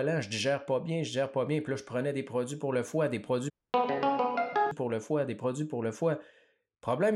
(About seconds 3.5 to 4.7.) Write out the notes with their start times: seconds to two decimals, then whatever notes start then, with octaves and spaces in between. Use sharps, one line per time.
3.74 B3
3.89 C#3
4.03 C#4
4.19 B3
4.37 F5
4.56 G#4